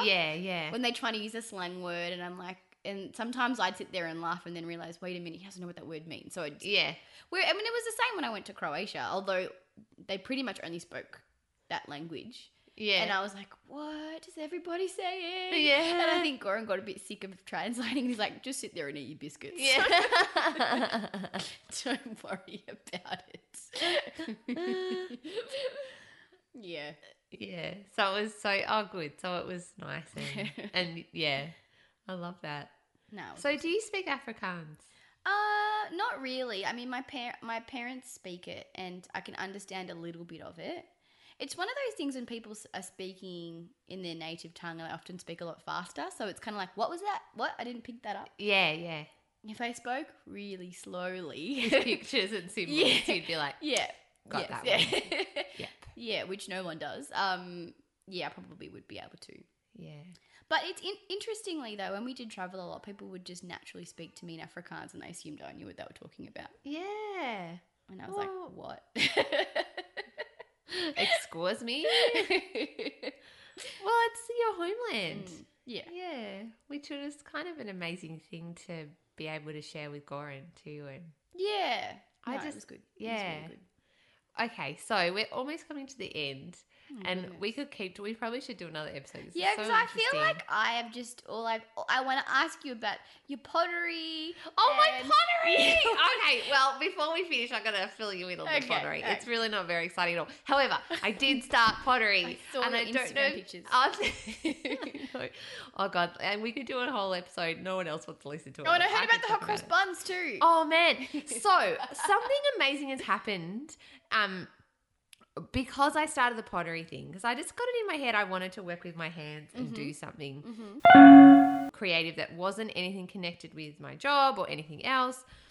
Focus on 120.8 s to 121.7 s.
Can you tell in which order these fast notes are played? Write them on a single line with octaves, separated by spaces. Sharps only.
F5 F#5 C#4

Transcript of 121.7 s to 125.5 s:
creative that wasn't anything connected with my job or anything else.